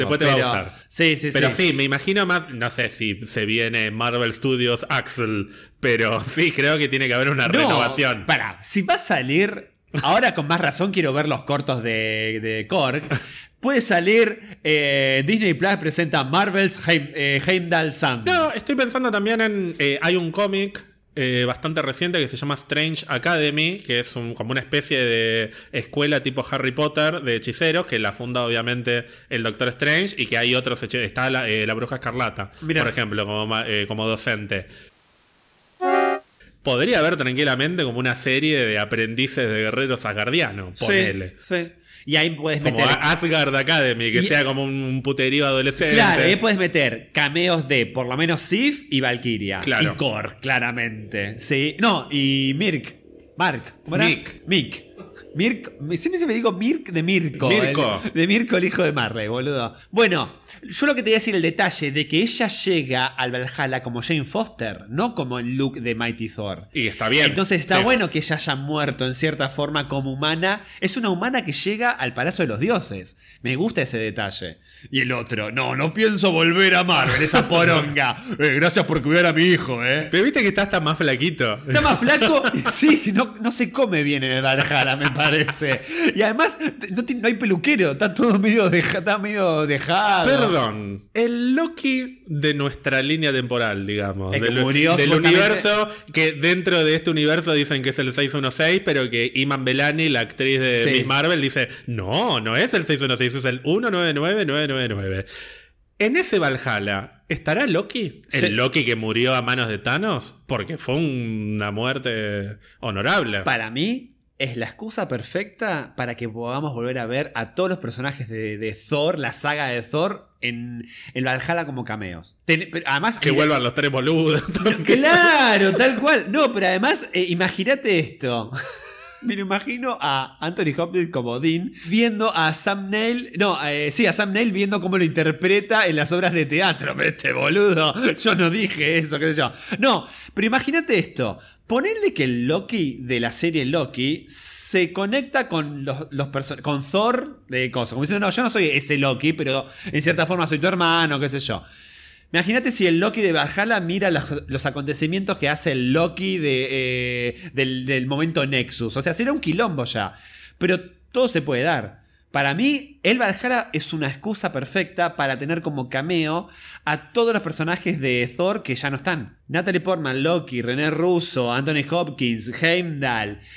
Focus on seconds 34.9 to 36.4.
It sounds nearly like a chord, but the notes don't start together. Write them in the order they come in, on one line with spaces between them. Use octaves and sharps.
F#4 C#4 F5 G4 D#5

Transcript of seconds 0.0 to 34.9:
Después te va a pero- gustar. Sí, sí, Pero sí. sí, me imagino más, no sé si se viene Marvel Studios Axel, pero sí, creo que tiene que haber una No, renovación. Para, si va a salir, ahora con más razón quiero ver los cortos de, de Korg. Puede salir eh, Disney Plus presenta Marvel's Heim- eh, Heimdall Sun. No, estoy pensando también en. eh, hay un cómic eh, bastante reciente que se llama Strange Academy, que es un- como una especie de escuela tipo Harry Potter de hechiceros, que la funda obviamente el Doctor Strange y que hay otros hechiceros. Está la, eh, la Bruja Escarlata, Mirá. por ejemplo, como, eh, como docente.